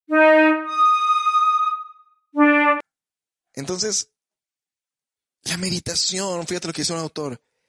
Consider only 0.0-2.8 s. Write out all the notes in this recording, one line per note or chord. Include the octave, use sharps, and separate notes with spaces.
D#4
D#6
D4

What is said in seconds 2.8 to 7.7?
Entonces, la meditación, fíjate lo que dice un autor,